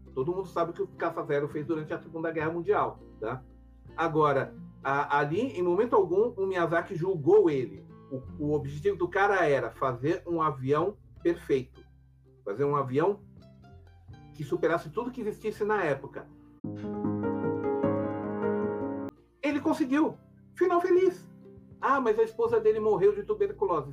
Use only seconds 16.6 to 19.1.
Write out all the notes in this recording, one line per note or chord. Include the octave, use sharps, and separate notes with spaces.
G#2
G#3
G#4
G#2
C#4 A#4
G#2 A#4
C#4 G#4
G#2 C#5
G#3
G#3
G#3 A#4
G#3
C#4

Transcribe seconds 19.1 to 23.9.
Ele conseguiu. Final feliz. Ah, mas a esposa dele morreu de tuberculose.